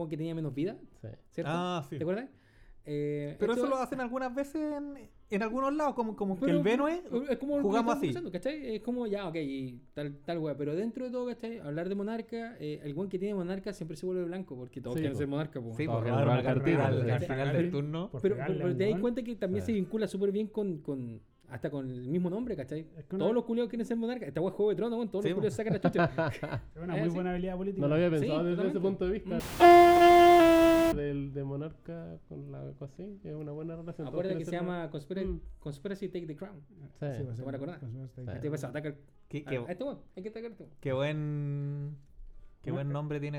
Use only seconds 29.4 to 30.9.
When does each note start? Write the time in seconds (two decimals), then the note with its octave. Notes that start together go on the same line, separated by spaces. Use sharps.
29.60 F4
29.99 F4
30.40 E4